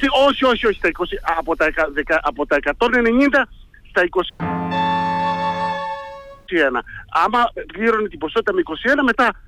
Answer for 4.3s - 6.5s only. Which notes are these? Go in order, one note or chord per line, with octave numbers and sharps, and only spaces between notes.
F2 G#2 F3
C#5 A5